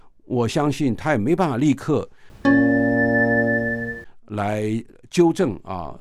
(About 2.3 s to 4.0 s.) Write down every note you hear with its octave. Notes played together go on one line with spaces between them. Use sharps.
A#2 C#4 A6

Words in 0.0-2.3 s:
我相信他也没办法立刻